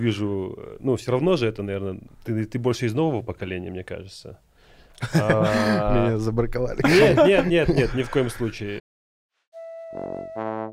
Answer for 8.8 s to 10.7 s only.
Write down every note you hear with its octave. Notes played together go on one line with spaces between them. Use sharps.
E5
F#1
A2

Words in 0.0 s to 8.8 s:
вижу, ну, все равно же это, наверное, ты, больше из нового поколения, мне кажется. А, Меня забраковали. Нет, нет, нет, нет, ни в коем случае.